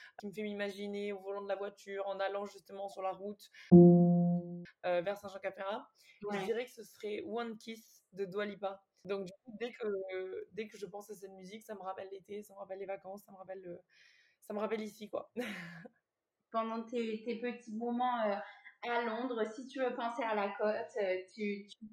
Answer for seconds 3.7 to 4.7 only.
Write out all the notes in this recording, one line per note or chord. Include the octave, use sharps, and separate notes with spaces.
F3